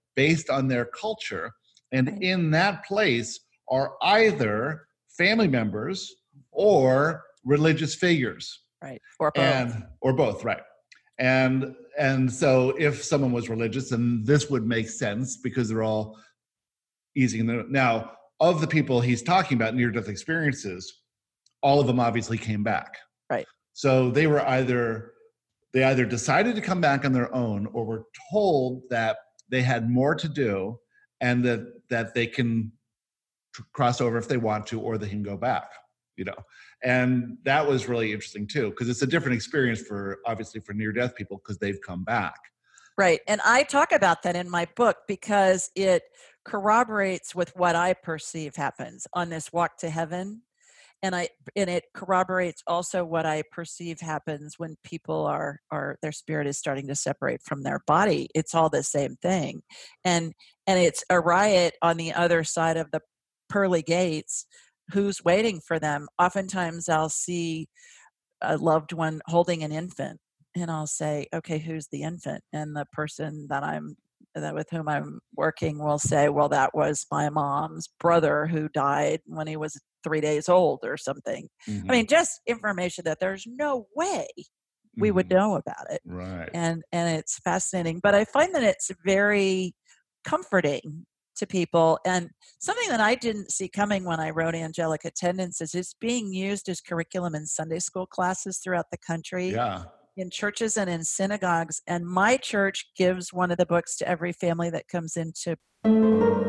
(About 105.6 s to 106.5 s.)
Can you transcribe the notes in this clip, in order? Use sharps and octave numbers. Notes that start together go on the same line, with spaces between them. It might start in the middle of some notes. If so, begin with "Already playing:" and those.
A3 E5
C5
G2
A#4